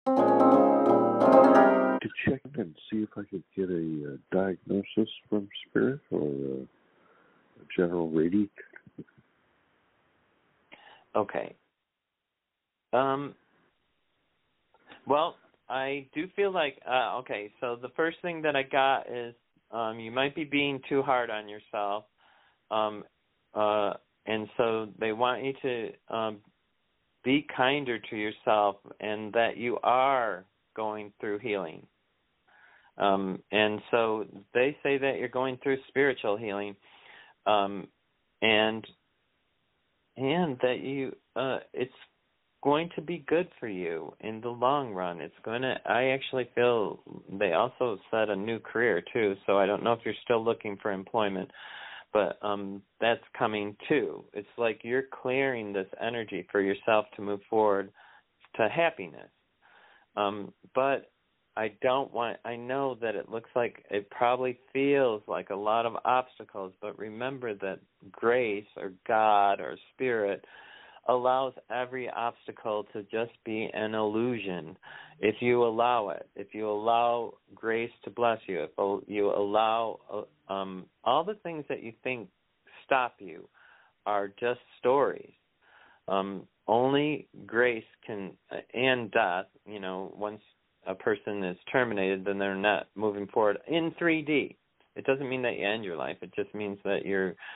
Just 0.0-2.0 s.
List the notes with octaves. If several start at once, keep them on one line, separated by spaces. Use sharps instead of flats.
C4
A#2 F3 G#3 C#4
C#4
C4 D#4
C#3 G#3
A#2 G3
C3 F3 G#3 C#4 F4
C4 D#4
C#4
C3 G3 G4 A#4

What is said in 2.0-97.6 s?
to check and see if I could get a uh, diagnosis from Spirit or uh, a general reading. Okay. Um. Well, I do feel like uh, okay. So the first thing that I got is um, you might be being too hard on yourself, um, uh, and so they want you to um, be kinder to yourself, and that you are going through healing. Um, and so they say that you're going through spiritual healing, um, and and that you uh, it's going to be good for you in the long run. It's going to. I actually feel they also said a new career too. So I don't know if you're still looking for employment, but um, that's coming too. It's like you're clearing this energy for yourself to move forward to happiness. Um, but I don't want. I know that it looks like it probably feels like a lot of obstacles, but remember that grace or God or spirit allows every obstacle to just be an illusion if you allow it if you allow grace to bless you if you allow uh, um all the things that you think stop you are just stories um only grace can uh, and death you know once a person is terminated then they're not moving forward in 3D it doesn't mean that you end your life. It just means that you're